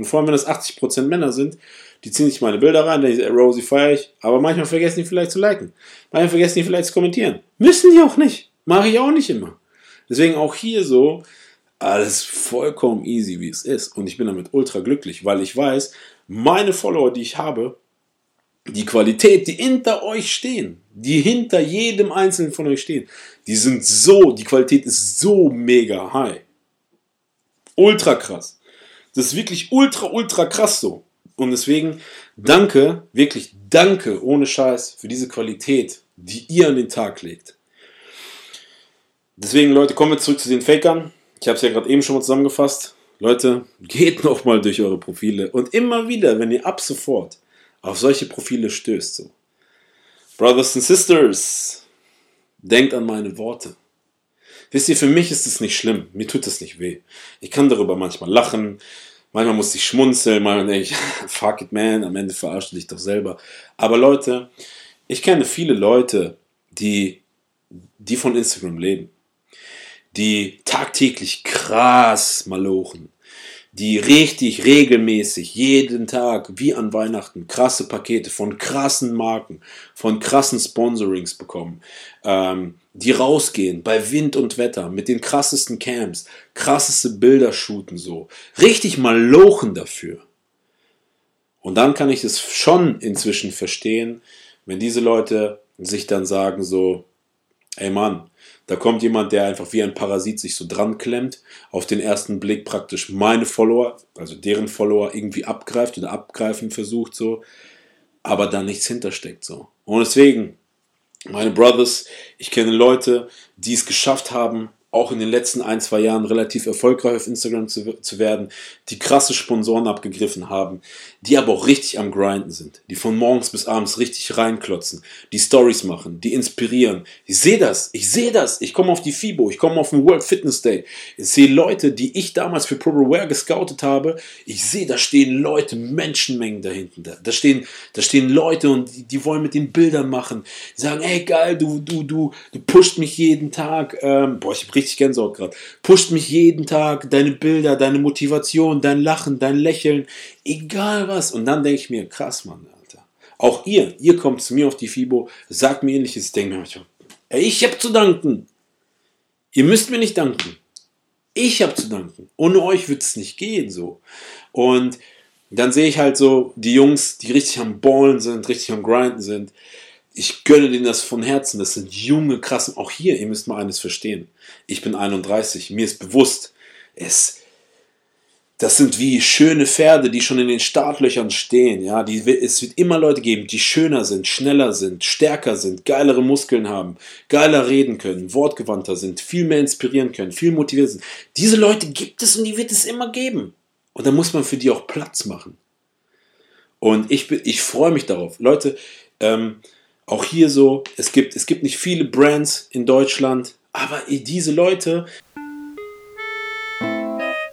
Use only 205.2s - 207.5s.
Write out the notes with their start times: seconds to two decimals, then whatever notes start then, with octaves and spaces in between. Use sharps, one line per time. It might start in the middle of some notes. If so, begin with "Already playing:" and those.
205.37 D4
205.78 G#4
206.18 A4
206.81 A3 C4 E4
207.20 C#5 D#5